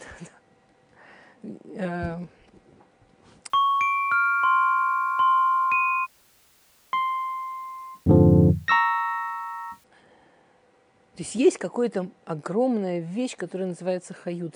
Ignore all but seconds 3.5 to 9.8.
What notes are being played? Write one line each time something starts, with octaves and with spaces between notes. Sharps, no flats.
C#6
D7
F6
C6
C6
D#7
C6
F2 G#2 D3 F3
A#5 C#6 E6 A#6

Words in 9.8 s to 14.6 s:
то есть есть какая-то огромная вещь, которая называется хают.